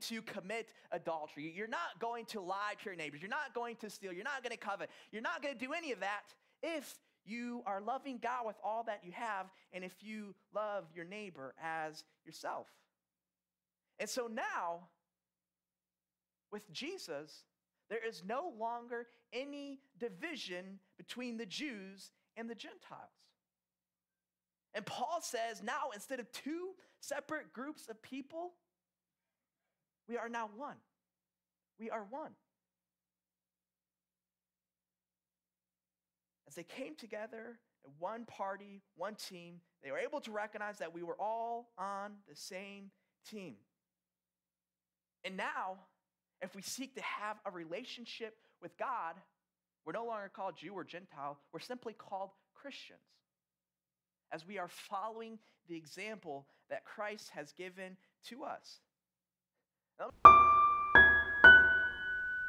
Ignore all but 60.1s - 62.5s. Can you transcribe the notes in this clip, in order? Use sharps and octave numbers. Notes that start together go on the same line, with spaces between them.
D6
G#6
F#6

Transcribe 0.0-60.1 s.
to commit adultery. You're not going to lie to your neighbors. You're not going to steal. You're not going to covet. You're not going to do any of that if you are loving God with all that you have and if you love your neighbor as yourself. And so now, with Jesus, there is no longer any division between the Jews and the Gentiles. And Paul says now, instead of two separate groups of people, we are now one. We are one. As they came together, in one party, one team, they were able to recognize that we were all on the same team. And now, if we seek to have a relationship with God, we're no longer called Jew or Gentile, we're simply called Christians. As we are following the example that Christ has given to us. Let